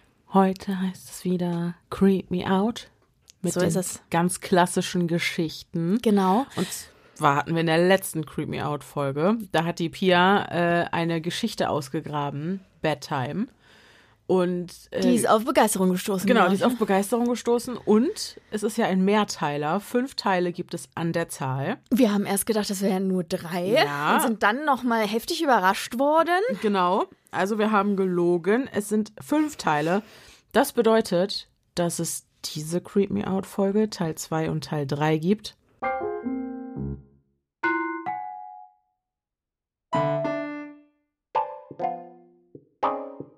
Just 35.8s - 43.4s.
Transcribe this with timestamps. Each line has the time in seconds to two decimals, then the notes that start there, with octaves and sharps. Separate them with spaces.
35.82 C5 G5 D6 F6 G6 C7
36.00 F4 G#4
36.23 A#3 C4
36.76 C#2
37.63 E4 F4 A#5 C6 F#6 C7
38.06 F#5 G#5
39.93 D3 E5 B5
40.24 D4
41.35 B4 C5 D5 G#5 A5
41.79 F3 B3 F4
42.83 C4 C#4 D#4 G#4 B4 D5